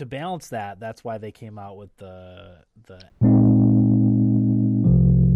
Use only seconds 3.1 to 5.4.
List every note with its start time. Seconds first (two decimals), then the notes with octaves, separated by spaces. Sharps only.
3.21 A#2 G#3 C4 D#4
4.84 C2 C3 F3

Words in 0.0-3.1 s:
to balance that, that's why they came out with the the